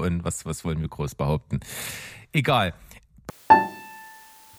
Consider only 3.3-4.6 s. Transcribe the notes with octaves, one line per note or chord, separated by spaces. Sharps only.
A5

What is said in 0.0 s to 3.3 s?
und was, was wollen wir groß behaupten? Egal.